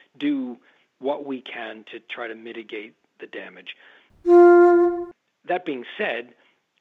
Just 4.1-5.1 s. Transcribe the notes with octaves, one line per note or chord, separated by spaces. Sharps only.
F4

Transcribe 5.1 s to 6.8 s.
That being said,